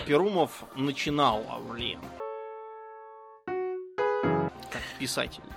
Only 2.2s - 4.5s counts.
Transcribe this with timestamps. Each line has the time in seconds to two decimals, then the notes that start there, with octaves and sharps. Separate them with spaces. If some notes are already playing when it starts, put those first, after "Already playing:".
Already playing: A4 C#5
3.48 F#4
3.98 G#4 B4
4.23 F#2 C#3 E3 G#4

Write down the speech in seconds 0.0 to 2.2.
Перумов начинал, Аурлиен,